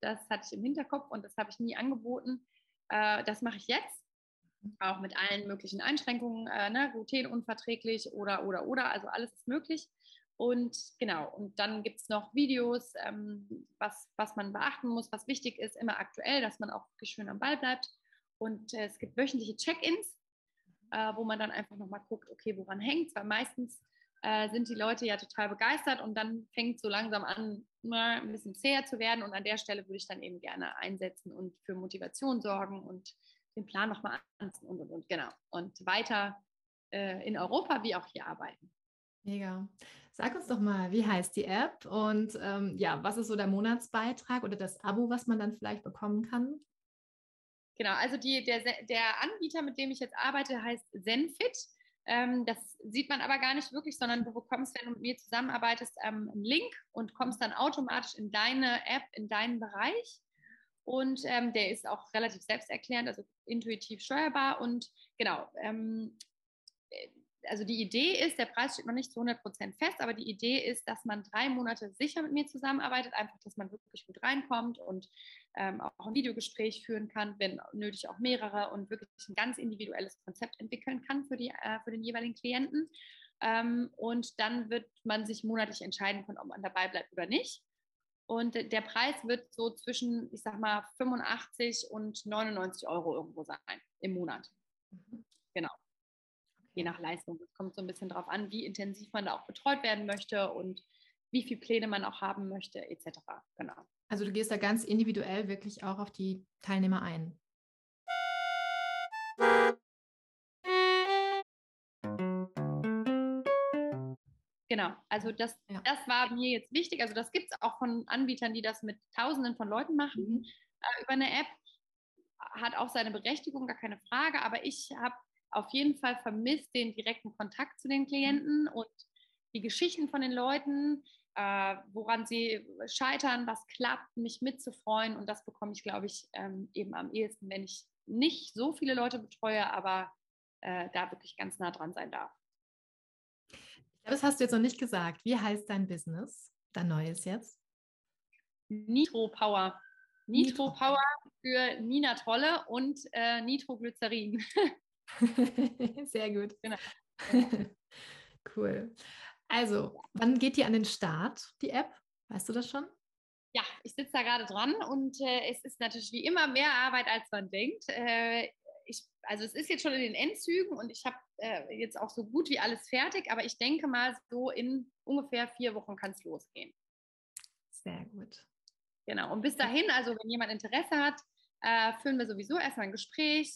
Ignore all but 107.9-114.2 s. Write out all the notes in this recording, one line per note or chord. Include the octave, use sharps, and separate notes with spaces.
F5 F#5
A5
A#3 G4 G#4 A#4 B4
F#4
G4
G#2
F#3
D2
A3
C4
C#5
D4
C3